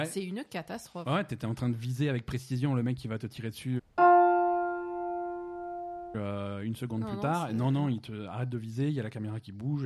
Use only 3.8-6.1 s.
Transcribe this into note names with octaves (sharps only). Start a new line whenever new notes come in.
F4 A5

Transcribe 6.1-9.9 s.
euh, une seconde Non, plus non, tard. Et non, non, il te arrête de viser, il y a la caméra qui bouge